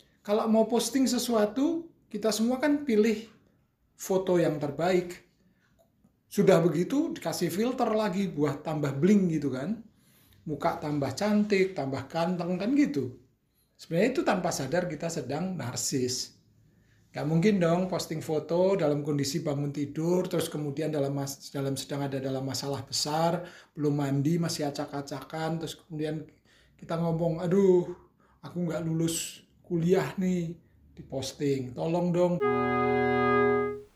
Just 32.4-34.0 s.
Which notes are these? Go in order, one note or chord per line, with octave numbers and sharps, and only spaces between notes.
E2 B2 B3 G#4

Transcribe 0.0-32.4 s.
kalau mau posting sesuatu, kita semua kan pilih foto yang terbaik. Sudah begitu dikasih filter lagi buat tambah bling gitu kan. Muka tambah cantik, tambah ganteng kan gitu. Sebenarnya itu tanpa sadar kita sedang narsis. Gak mungkin dong posting foto dalam kondisi bangun tidur, terus kemudian dalam mas, dalam sedang ada dalam masalah besar, belum mandi, masih acak-acakan, terus kemudian kita ngomong, aduh, aku nggak lulus kuliah nih, diposting, tolong dong